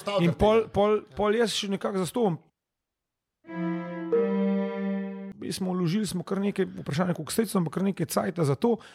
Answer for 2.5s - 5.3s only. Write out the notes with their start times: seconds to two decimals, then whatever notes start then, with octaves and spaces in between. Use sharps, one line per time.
3.47 F3 E4
4.12 G3 A#4